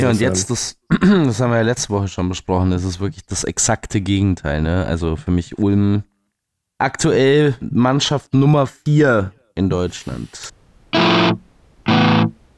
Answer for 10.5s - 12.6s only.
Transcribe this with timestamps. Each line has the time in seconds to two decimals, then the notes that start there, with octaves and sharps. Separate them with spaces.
10.95 A2 F3 A3 E4
11.88 A2 E3 B3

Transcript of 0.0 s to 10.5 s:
Ja, und jetzt, das, das haben wir ja letzte Woche schon besprochen, das ist wirklich das exakte Gegenteil. Ne? Also für mich Ulm aktuell Mannschaft Nummer 4 in Deutschland.